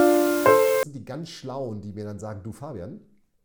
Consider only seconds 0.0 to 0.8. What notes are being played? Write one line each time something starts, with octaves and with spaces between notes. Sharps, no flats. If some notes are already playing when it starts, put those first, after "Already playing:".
Already playing: D4 F4
A4 C5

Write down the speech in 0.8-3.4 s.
sind die ganz Schlauen, die mir dann sagen, du Fabian,